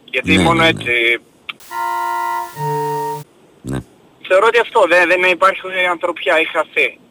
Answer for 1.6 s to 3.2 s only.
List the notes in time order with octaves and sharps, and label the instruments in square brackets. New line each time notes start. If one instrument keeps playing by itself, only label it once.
[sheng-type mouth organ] F4 A#5 B5
[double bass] D3 [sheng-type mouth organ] A#5